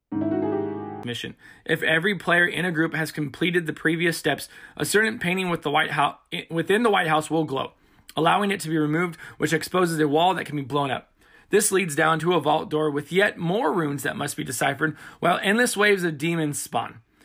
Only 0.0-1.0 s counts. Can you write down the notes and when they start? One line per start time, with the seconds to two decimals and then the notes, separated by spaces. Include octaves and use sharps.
0.12 G#2 D#3
0.21 E4
0.31 F#4
0.42 G#4
0.52 G4